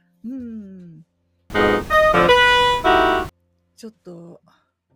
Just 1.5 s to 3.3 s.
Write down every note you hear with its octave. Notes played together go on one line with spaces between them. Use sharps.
F2 G#2 B2 G#3 D#4
D#5
F2 A2 D3 F3
B4
A3 D#4 E4 F#4 G4